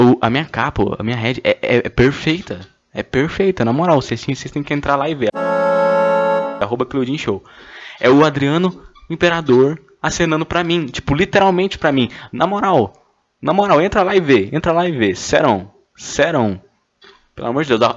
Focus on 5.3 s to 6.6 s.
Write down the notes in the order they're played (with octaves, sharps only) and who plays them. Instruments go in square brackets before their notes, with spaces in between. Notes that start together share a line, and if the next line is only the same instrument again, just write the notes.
[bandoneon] F3 G#3 A3 C#4 A4 C#5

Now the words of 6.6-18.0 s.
Arroba Claudin Show. É o Adriano Imperador acenando pra mim. Tipo, literalmente pra mim. Na moral. Na moral, entra lá e vê. Entra lá e vê. Serão. Serão. Pelo amor de Deus.